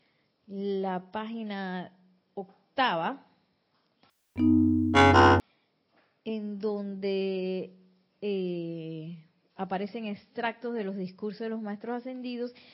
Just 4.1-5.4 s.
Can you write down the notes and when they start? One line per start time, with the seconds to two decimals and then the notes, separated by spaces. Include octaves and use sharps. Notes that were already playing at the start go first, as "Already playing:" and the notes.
4.36 F#2 B3 D#4
4.95 F#2 C#3 C4
5.13 C#2 C#5 A5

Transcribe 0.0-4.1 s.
la página octava,